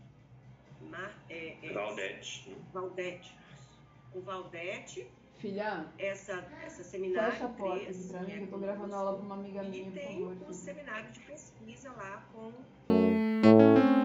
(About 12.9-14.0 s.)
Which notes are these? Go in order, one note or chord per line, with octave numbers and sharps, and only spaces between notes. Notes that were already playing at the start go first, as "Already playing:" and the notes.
Already playing: F#2 A3
A2 A3
C#4
C4